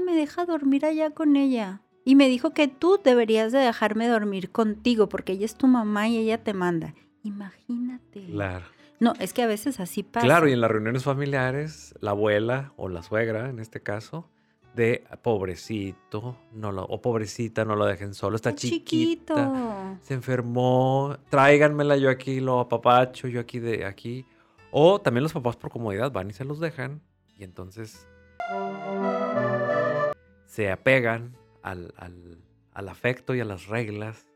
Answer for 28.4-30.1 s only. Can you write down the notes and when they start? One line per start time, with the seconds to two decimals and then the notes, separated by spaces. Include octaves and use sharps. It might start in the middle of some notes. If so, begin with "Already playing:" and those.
Already playing: F5
28.49 G3
28.66 D#3
28.83 G3
29.01 B3 E5
29.17 G#3
29.35 B2 D5
29.53 B3
29.69 D3 E5
29.80 D#5
29.87 D3
29.93 D5